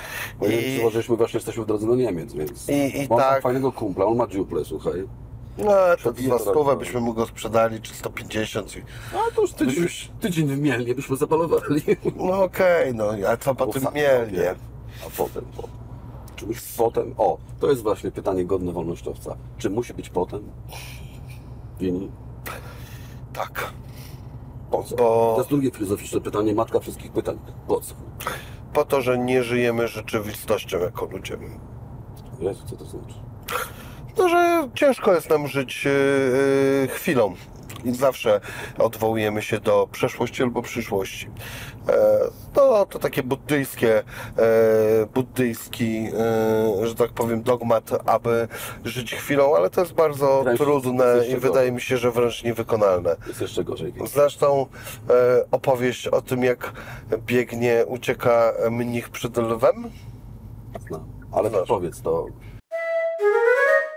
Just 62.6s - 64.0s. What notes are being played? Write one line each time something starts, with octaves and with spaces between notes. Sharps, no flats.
E5
G#4
A#4
B4
C#5
D#5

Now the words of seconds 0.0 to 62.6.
Bo I, wiem, że my właśnie jesteśmy w drodze do Niemiec, więc I- i mam tak. fajnego kumpla, on ma dziuple, słuchaj. no, to za stówę byśmy mu go sprzedali, czy 150. i- A to już tydzień, tydzień w Mielnie byśmy zapalowali. No okej, no a co po tym mielnie? A potem, potem. Czy musi potem? O, to jest właśnie pytanie godne wolnościowca. Czy musi być potem? Wini? Tak. Po co? Bo- To jest drugie filozoficzne pytanie, matka wszystkich pytań. Po co? Po to, że nie żyjemy rzeczywistością jako ludzie. Jezu, co to znaczy? No, że ciężko jest nam żyć yy, chwilą. I zawsze odwołujemy się do przeszłości albo przyszłości. E, no, to takie buddyjskie, e, buddyjski, e, że tak powiem, dogmat, aby żyć chwilą, ale to jest bardzo Wręcz trudne jest i wydaje mi się, że wręcz niewykonalne. Jest jeszcze gorzej. Więc. Zresztą opowieść o tym, jak biegnie, ucieka mnich przed lwem, Znam. Ale Znasz. powiedz to.